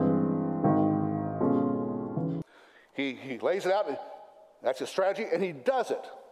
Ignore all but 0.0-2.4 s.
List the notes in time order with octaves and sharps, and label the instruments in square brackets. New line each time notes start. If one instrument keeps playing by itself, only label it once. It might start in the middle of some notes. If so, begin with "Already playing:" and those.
Already playing: [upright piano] G2 E3 G#3 C4
G#1 G#2 D#3
B2 G#3 C#4 F4 A4
C#3 E3